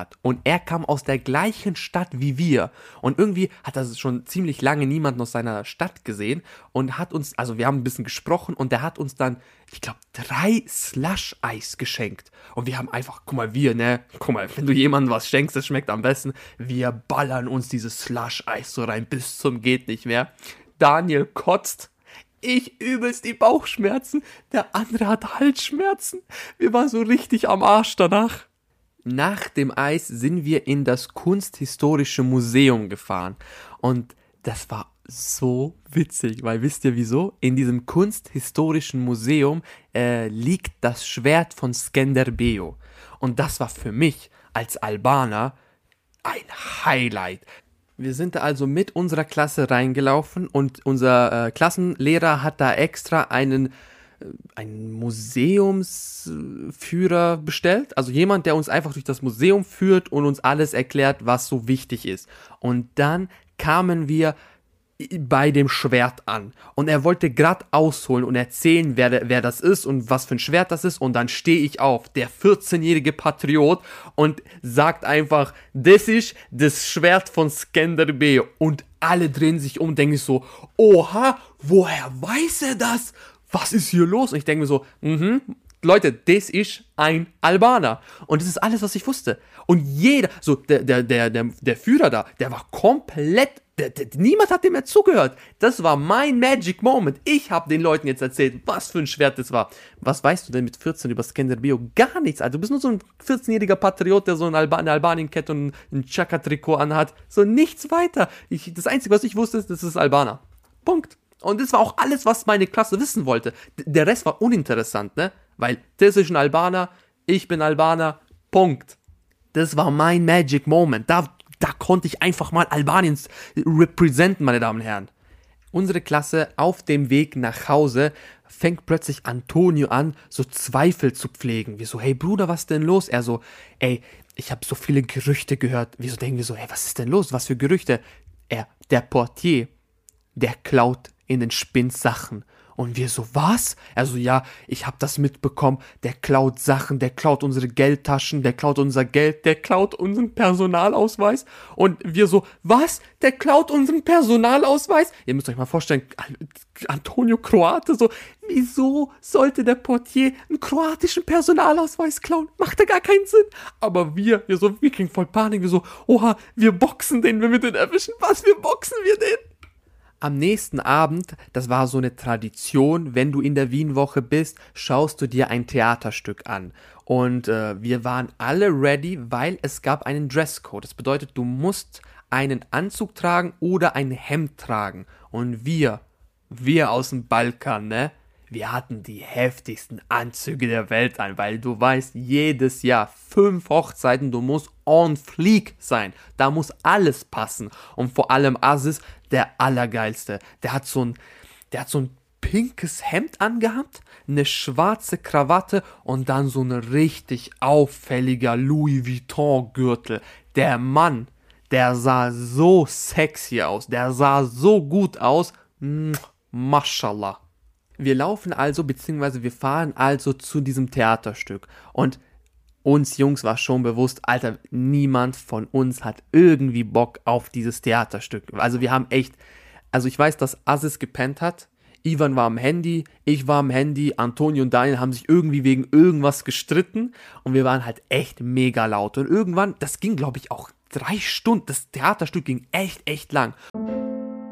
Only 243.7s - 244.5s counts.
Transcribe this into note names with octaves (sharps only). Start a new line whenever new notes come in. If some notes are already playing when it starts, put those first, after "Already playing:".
A3
C4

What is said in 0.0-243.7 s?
hat. Und er kam aus der gleichen Stadt wie wir. Und irgendwie hat er schon ziemlich lange niemanden aus seiner Stadt gesehen und hat uns, also wir haben ein bisschen gesprochen und der hat uns dann, ich glaube, drei Slush-Eis geschenkt. Und wir haben einfach, guck mal, wir, ne? Guck mal, wenn du jemandem was schenkst, das schmeckt am besten. Wir ballern uns dieses Slush-Eis so rein bis zum geht nicht mehr. Daniel kotzt. Ich übelst die Bauchschmerzen. Der andere hat Halsschmerzen. Wir waren so richtig am Arsch danach. Nach dem Eis sind wir in das Kunsthistorische Museum gefahren. Und das war so witzig, weil wisst ihr wieso? In diesem kunsthistorischen Museum äh, liegt das Schwert von Skenderbeo. Und das war für mich als Albaner ein Highlight. Wir sind da also mit unserer Klasse reingelaufen und unser äh, Klassenlehrer hat da extra einen äh, einen Museumsführer bestellt, also jemand, der uns einfach durch das Museum führt und uns alles erklärt, was so wichtig ist. Und dann kamen wir bei dem Schwert an. Und er wollte gerade ausholen und erzählen, wer, wer das ist und was für ein Schwert das ist. Und dann stehe ich auf, der 14-jährige Patriot, und sagt einfach, das ist das Schwert von Skender B. Und alle drehen sich um denken so, oha, woher weiß er das? Was ist hier los? Und ich denke mir so, mhm, Leute, das ist ein Albaner. Und das ist alles, was ich wusste. Und jeder, so der, der, der, der Führer da, der war komplett niemand hat dem mehr zugehört. Das war mein Magic Moment. Ich habe den Leuten jetzt erzählt, was für ein Schwert das war. Was weißt du denn mit 14 über Skanderbio? Gar nichts, Alter. Du bist nur so ein 14-jähriger Patriot, der so ein Alba eine Albanien-Kette und ein Chaka-Trikot anhat. So nichts weiter. Ich, das Einzige, was ich wusste, ist, das ist Albaner. Punkt. Und das war auch alles, was meine Klasse wissen wollte. Der Rest war uninteressant, ne? Weil das ist ein Albaner, ich bin Albaner, Punkt. Das war mein Magic Moment. Da, da konnte ich einfach mal Albaniens representen, meine Damen und Herren. Unsere Klasse auf dem Weg nach Hause fängt plötzlich Antonio an, so Zweifel zu pflegen. Wir so, hey Bruder, was denn los? Er so, ey, ich habe so viele Gerüchte gehört. Wieso denken wir so, hey, was ist denn los? Was für Gerüchte? Er, der Portier, der klaut in den Spins Sachen. Und wir so, was? Er so, ja, ich hab das mitbekommen. Der klaut Sachen, der klaut unsere Geldtaschen, der klaut unser Geld, der klaut unseren Personalausweis. Und wir so, was? Der klaut unseren Personalausweis? Ihr müsst euch mal vorstellen, Antonio Kroate, so, wieso sollte der Portier einen kroatischen Personalausweis klauen? Macht da gar keinen Sinn. Aber wir, wir so, wir kriegen voll Panik, wir so, oha, wir boxen den, wenn wir den erwischen. Was, wir boxen wir den? Am nächsten Abend, das war so eine Tradition, wenn du in der Wienwoche bist, schaust du dir ein Theaterstück an. Und äh, wir waren alle ready, weil es gab einen Dresscode. Das bedeutet, du musst einen Anzug tragen oder ein Hemd tragen. Und wir, wir aus dem Balkan, ne? wir hatten die heftigsten Anzüge der Welt an, weil du weißt, jedes Jahr fünf Hochzeiten, du musst on fleek sein. Da muss alles passen. Und vor allem Aziz, der allergeilste. Der hat so ein, der hat so ein pinkes Hemd angehabt, eine schwarze Krawatte und dann so ein richtig auffälliger Louis Vuitton Gürtel. Der Mann, der sah so sexy aus, der sah so gut aus. Mashallah. Wir laufen also, beziehungsweise wir fahren also zu diesem Theaterstück. Und uns Jungs war schon bewusst, Alter, niemand von uns hat irgendwie Bock auf dieses Theaterstück. Also wir haben echt, also ich weiß, dass Aziz gepennt hat. Ivan war am Handy, ich war am Handy, Antonio und Daniel haben sich irgendwie wegen irgendwas gestritten und wir waren halt echt mega laut. Und irgendwann, das ging glaube ich auch drei Stunden, das Theaterstück ging echt, echt lang.